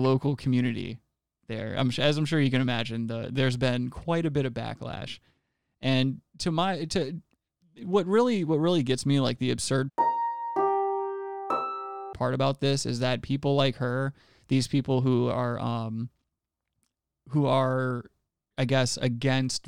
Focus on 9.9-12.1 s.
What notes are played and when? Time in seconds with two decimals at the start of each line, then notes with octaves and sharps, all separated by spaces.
9.98 A#5
10.56 G4
11.50 E6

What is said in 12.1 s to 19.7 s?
part about this is that people like her, these people who are um who are I guess against